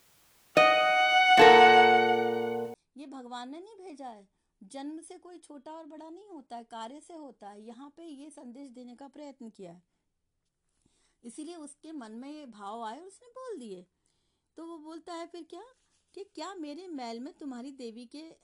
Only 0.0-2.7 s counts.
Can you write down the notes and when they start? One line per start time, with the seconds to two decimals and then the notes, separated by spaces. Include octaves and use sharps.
0.57 D#5 F#5
1.37 A#2 A4 A#4